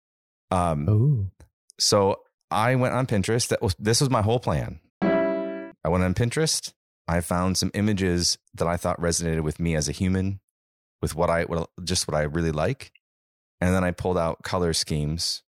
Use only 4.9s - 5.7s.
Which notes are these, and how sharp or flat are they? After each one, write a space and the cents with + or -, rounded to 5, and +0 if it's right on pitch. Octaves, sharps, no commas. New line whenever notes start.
G3 +0 C#4 +0 E4 +0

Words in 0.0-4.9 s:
Um, oh, so I went on Pinterest. That was this was my whole plan.